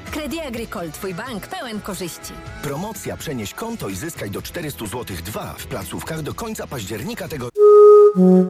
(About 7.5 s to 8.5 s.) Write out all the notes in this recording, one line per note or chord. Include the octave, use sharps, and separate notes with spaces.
G#4
F#3